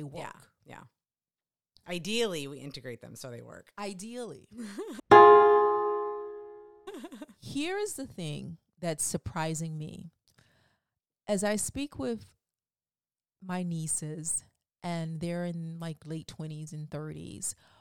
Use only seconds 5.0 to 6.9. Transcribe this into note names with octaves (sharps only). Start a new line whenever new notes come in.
F4 G#4